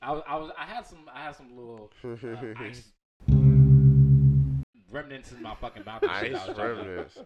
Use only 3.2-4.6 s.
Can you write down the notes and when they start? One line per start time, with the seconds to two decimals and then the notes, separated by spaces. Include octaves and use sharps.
3.28 C#2 C3